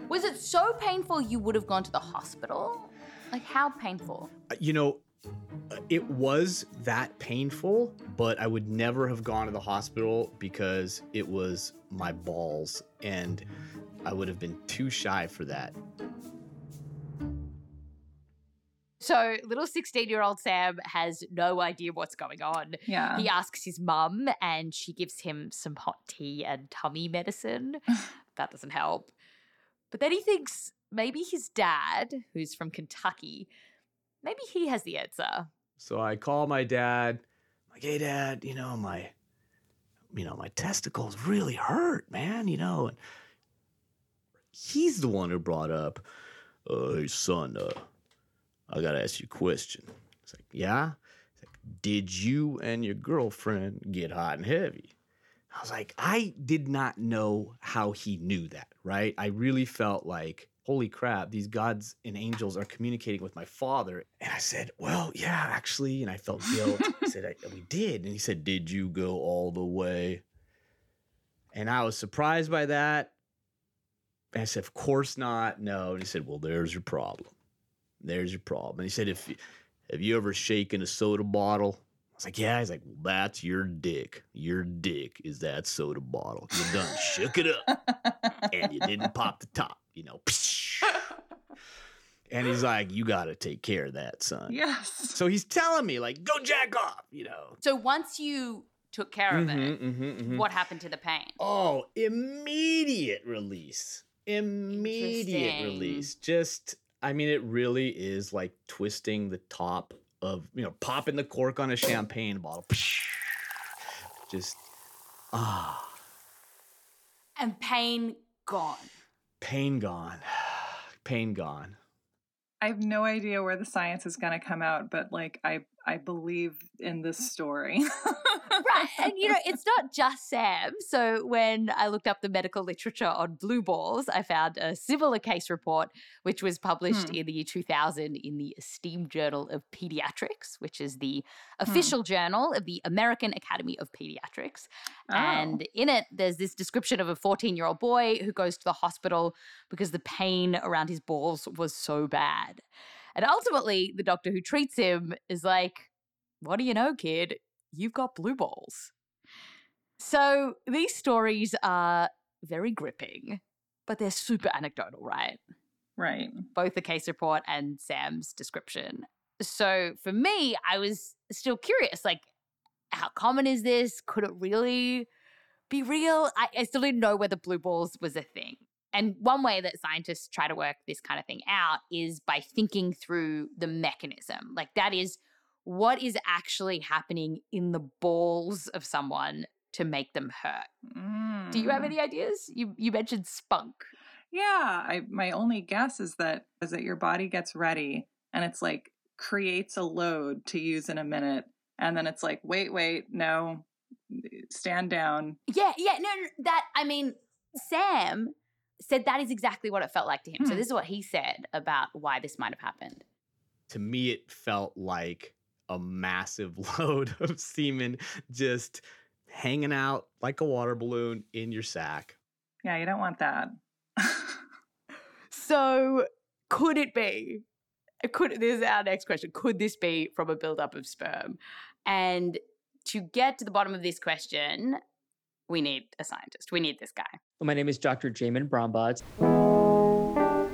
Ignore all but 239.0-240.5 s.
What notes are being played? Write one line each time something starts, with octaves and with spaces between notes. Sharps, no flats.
E3 G#3 B3 E4
D4 G4